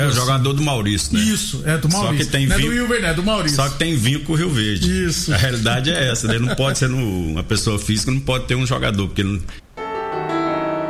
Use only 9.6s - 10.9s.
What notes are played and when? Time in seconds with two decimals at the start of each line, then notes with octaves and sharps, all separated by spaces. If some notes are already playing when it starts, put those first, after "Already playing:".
9.77 F#2 A4
9.95 G4
10.11 D#3 F#4
10.29 E4
10.46 F#2 D#4